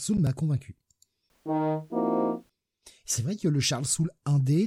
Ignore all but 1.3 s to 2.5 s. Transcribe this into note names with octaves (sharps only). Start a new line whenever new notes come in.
D#3
F3 A#3 C4 D#4 E4 F#4